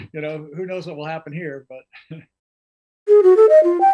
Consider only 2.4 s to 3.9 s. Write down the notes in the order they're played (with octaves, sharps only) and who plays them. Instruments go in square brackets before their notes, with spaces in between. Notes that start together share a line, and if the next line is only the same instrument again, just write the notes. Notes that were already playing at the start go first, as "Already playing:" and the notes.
[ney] G#4
F#4
A4
D#5
F4
G5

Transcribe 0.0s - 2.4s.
you know, who knows what will happen here? But